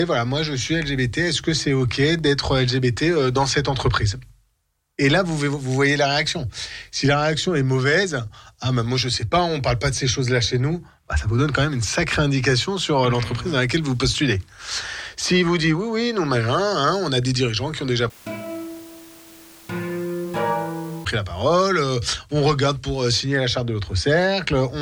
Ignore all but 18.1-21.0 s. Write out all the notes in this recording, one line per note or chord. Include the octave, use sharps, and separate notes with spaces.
E4
F3 B4
E3 A#4 D5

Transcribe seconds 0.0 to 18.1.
Voilà, moi je suis LGBT. Est-ce que c'est ok d'être LGBT euh, dans cette entreprise? Et là, vous, voyez la réaction. Si la réaction est mauvaise, ah ben moi je sais pas, on parle pas de ces choses-là chez nous. Bah, ça vous donne quand même une sacrée indication sur euh, l'entreprise dans laquelle vous postulez. S'il vous dit oui, oui, nous, machin, hein, on a des dirigeants qui ont déjà